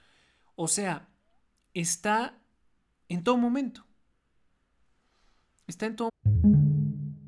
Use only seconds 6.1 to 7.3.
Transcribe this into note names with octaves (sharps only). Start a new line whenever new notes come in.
G#2
E2
G#3
D3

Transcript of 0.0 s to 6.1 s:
O sea, está en todo momento. Está en todo